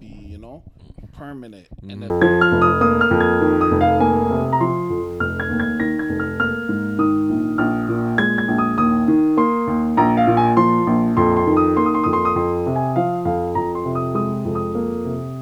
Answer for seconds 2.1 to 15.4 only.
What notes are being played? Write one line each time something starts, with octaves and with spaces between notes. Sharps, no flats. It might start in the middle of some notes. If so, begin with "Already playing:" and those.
Already playing: F2
F3 G#6
F6
F1
D#6
A#3 D#6
F6
F2
G#6
D#3
D#6
F1
F5
A#3 G#5
C3
A#5
F3 C6
F2
F1 F6
G#6
D#2
G#6
D#3 A#6
G#6
F1
F6
A#3 F6
G#2
D#3 D#6
A#1
A#1 F6
A#2
G#3 G#6
G#6
A#1
D#6
D#2 D#6
D#3
A#3 C6
D#2
A#1 A#5
F5
A#2
G#5
F3 C6
A#1
F2 C6
C6
D#3
D#6
A#3 C6
D#6
C6
F2 D#6
C6
D#6
F2 C6
C3
G#5
F3 F5
F2 F5
F2 A#5
C6
C3
D#6
G#3 D#6
F2
D#6
A#3
C3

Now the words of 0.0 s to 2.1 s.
be, you know, permanent. And a